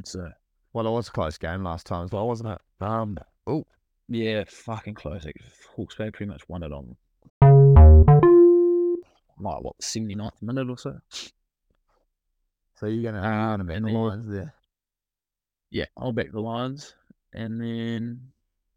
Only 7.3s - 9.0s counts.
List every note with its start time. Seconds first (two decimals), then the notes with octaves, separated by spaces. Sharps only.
7.42 C#3
7.76 D#2
8.08 D3
8.23 F4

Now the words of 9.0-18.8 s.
like what 79th minute or so. So you're gonna, Um, you're gonna bet the then- Lions there. Yeah, I'll back the Lions. And then